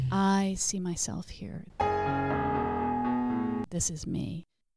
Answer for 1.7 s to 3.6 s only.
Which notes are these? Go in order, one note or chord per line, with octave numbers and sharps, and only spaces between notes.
F#1 G#4 G#5
C#3
E1
B2
B2
B2
A2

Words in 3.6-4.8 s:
This is me.